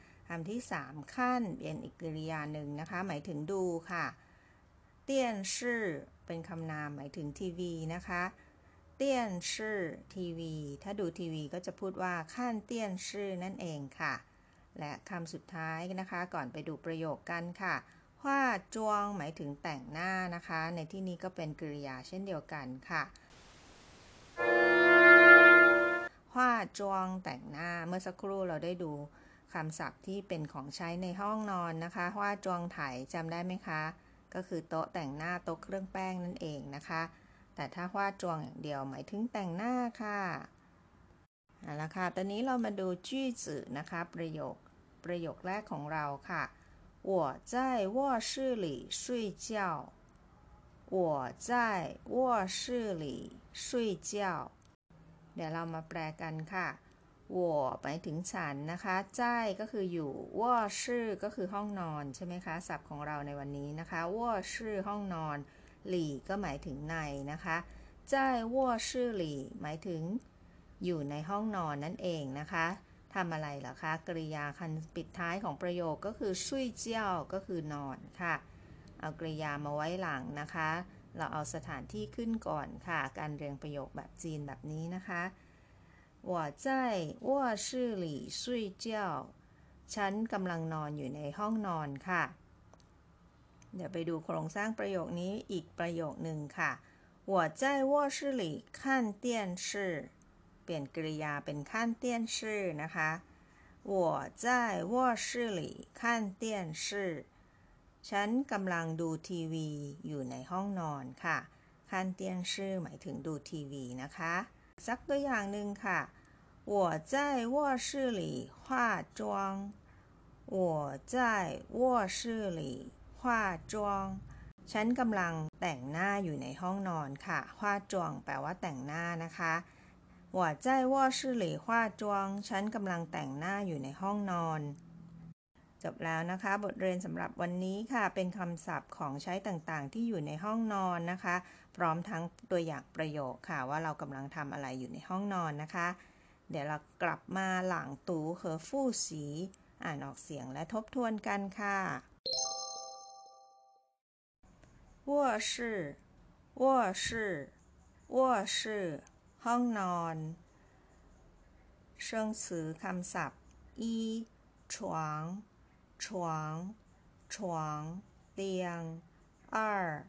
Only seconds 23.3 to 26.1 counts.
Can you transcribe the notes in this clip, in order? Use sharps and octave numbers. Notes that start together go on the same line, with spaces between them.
A#2 E3 F4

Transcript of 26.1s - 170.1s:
ว่าจวงแต่งหน้าเมื่อสักครู่เราได้ดูคำศัพท์ที่เป็นของใช้ในห้องนอนนะคะว่าจวงไถจำได้ไหมคะก็คือโต๊ะแต่งหน้าโต๊ะเครื่องแป้งนั่นเองนะคะแต่ถ้าว่าจวงอย่างเดียวหมายถึงแต่งหน้าค่ะเอาละค่ะตอนนี้เรามาดูจื้จื่อนะคะ ประโยคประโยคแรกของเราค่ะ我在卧室里睡觉我在卧室里睡觉เดี๋ยวเรามาแปลกันค่ะ我หมายถึงฉันนะคะใจก็คืออยู่ว่าชื่อก็คือห้องนอนใช่ไหมคะ ศัพท์ของเราในวันนี้นะคะว่าชื่อห้องนอนหลี่ก็หมายถึงในนะคะใจว่าชื่อหลี่หมายถึงอยู่ในห้องนอนนั่นเองนะคะทำอะไรเหรอคะ กริยาคันปิดท้ายของประโยคก็คือชุยเจียวก็คือนอนค่ะเอากริยามาไว้หลังนะคะเราเอาสถานที่ขึ้นก่อนค่ะ การเรียงประโยคแบบจีนแบบนี้นะคะ我在卧室里睡觉ฉันกำลังนอนอยู่ในห้องนอนค่ะเดี๋ยวไปดูโครงสร้างประโยคนี้อีกประโยคหนึ่งค่ะ我在卧室里看电视เปลี่ยนกริยาเป็นขั้นเตี้ยนชื่อนะคะ我在卧室里看电视ฉันกำลังดูทีวีอยู่ในห้องนอนค่ะขั้นเตี้ยนชื่อหมายถึงดูทีวีนะคะสักตัวอย่างหนึ่งค่ะ我在卧室里化妆我在卧室里化妆ฉันกำลังแต่งหน้าอยู่ในห้องนอนค่ะ化妆แปลว่าแต่งหน้านะคะว่าใจว่าชื่อหลี่ฮวาจวงฉันกำลังแต่งหน้าอยู่ในห้องนอนจบแล้วนะคะ บทเรียนสำหรับวันนี้ค่ะ เป็นคำศัพท์ของใช้ต่างๆ ที่อยู่ในห้องนอนนะคะพร้อมทั้งตัวอย่างประโยคค่ะว่าเรากำลังทำอะไรอยู่ในห้องนอนนะคะเดี๋ยวเรากลับมาหลังตูเหอฟู่สีอ่านออกเสียงและทบทวนกันค่ะ卧室，卧室，卧室。ห้องนอนเชิงสือคำศัพท์อีฉวงฉวงฉวงเตียง二